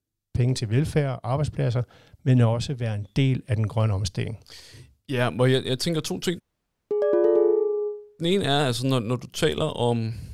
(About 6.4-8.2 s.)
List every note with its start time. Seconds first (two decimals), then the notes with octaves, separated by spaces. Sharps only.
6.91 G#4
7.02 D5
7.13 F4
7.24 A4
7.35 G#4